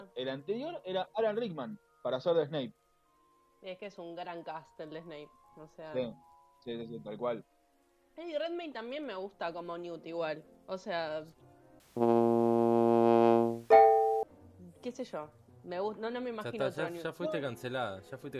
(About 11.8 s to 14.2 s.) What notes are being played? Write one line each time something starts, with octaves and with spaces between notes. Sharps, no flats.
A#2
A4 E5 G5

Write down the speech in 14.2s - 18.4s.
qué sé yo. Me gusta, no, no me Ya, imagino está, otro ya, ya fuiste cancelada, ya fuiste